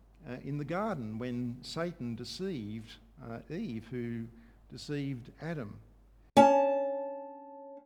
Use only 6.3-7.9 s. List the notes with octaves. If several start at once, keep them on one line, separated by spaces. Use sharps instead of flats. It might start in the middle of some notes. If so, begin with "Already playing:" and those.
C#4 A5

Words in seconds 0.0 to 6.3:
Uh, in the garden, when Satan deceived uh, Eve, who deceived Adam.